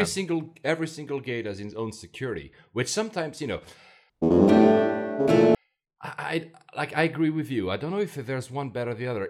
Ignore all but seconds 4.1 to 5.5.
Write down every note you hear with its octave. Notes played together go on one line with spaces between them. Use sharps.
E2
F2
G2
A2 A3 D4 G4
C#3
A#2 E3 A3 E4 A4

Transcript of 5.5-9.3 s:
I, I like. I agree with you. I don't know if there's one better than the other.